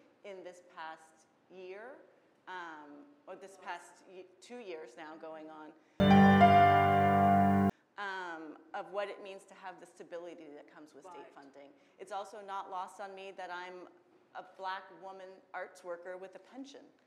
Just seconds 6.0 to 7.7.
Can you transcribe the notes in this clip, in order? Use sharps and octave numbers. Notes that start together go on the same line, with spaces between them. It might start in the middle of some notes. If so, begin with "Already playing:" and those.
Already playing: G2 D3 G3 D5
G5
F5